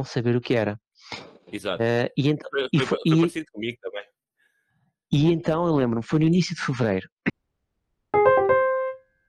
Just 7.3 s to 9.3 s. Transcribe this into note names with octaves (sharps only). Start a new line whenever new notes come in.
G#4
C5
G4
C5